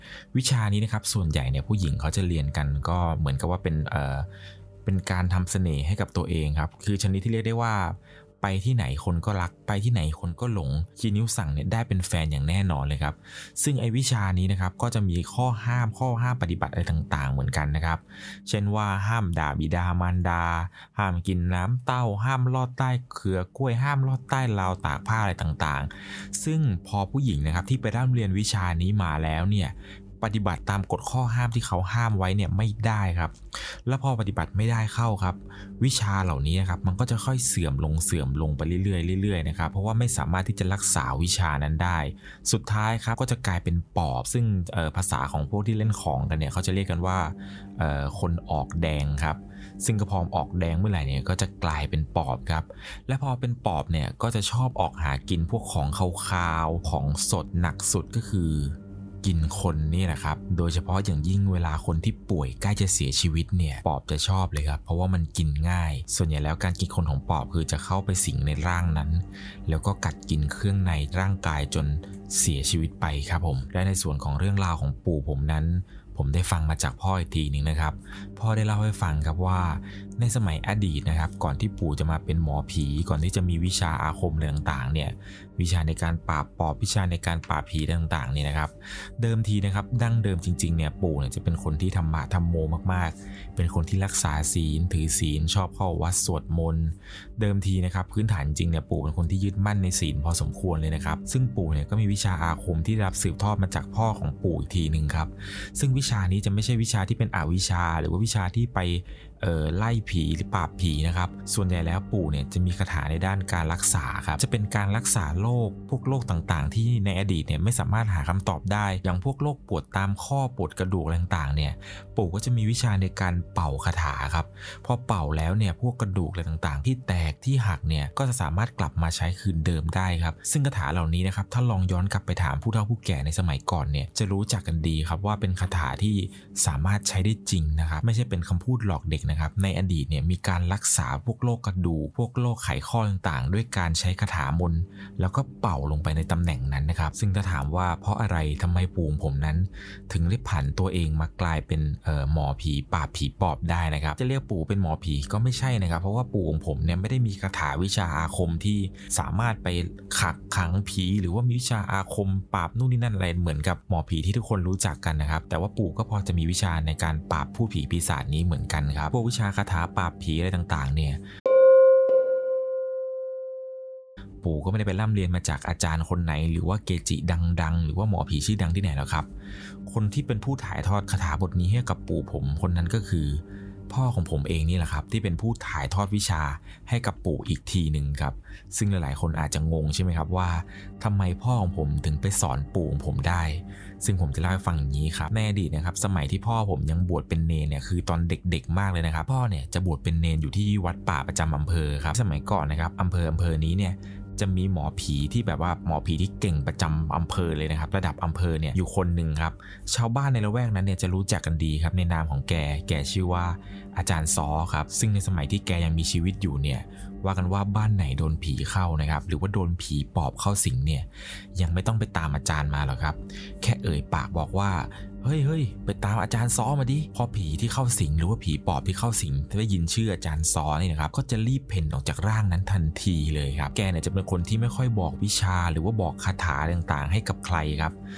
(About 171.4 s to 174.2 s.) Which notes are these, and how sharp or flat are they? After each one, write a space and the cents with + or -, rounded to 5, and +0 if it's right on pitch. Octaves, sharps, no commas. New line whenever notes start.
C5 +10
C5 -5